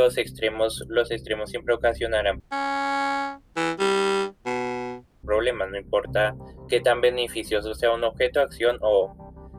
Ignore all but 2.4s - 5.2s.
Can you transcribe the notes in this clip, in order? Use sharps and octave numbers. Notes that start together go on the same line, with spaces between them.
C#4
E3
G3
B2